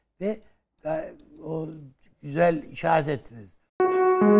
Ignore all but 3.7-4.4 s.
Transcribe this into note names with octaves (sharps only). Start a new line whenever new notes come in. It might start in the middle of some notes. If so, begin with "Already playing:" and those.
F#4
G#3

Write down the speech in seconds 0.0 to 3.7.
Ve e, o güzel işaret ettiniz.